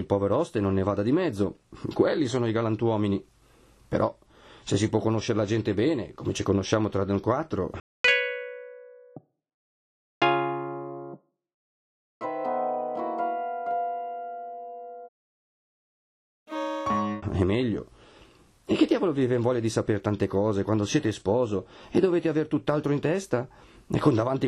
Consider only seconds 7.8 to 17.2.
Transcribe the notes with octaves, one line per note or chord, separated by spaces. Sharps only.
B4 C#5
C#3 F4 F5 G#5
D#3 B4 C5 E5
B3 D#4 A4
A#3 E4 F#4
B4 F5
B4 F5
D#4 C#5
G#2 C#6